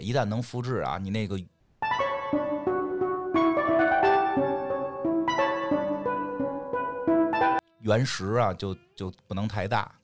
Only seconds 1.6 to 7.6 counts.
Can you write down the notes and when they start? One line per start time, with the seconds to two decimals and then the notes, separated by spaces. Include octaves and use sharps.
1.82 A5
1.91 B5
1.99 C#5 C#6
2.33 D4
2.67 F#4
3.01 F#4
3.34 E4 C#6
3.57 D5
3.68 E4 E5
3.79 F#5
3.91 G5
4.03 G4 A5
4.37 C#4
4.70 C#5
5.05 E4
5.28 B5
5.38 C#5 A5
5.71 D4
6.06 B4
6.40 C#4
6.73 B4
7.08 E4
7.33 A5
7.41 B4 G5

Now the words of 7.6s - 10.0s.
原石啊，就就不能太大。